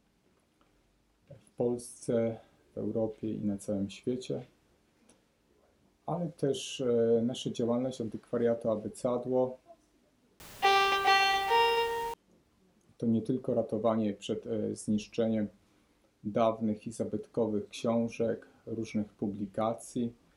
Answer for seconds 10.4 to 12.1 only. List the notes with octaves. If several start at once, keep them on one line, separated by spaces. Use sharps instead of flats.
G4
G4
A#4